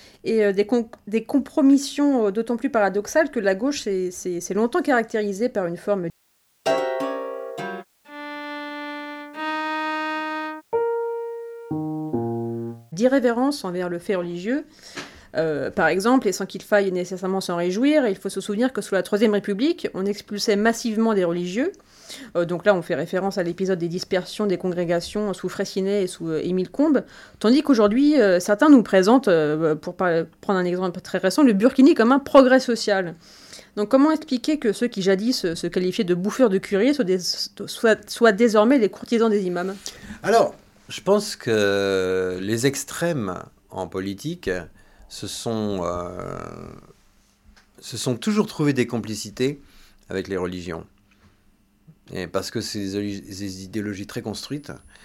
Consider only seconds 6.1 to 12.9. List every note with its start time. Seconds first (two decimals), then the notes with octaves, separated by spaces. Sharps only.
6.66 F#3 C#4 E4 G4 A#4 C5 E5 G5
6.78 F#4
7.00 C#4 D5
7.58 F#3 G3 F4
8.10 D4
9.36 D#4
10.73 A#4
11.71 D#3
12.13 A#2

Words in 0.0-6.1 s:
et euh, des, des, compromissions euh, d'autant plus paradoxales que la gauche s'est longtemps caractérisée par une forme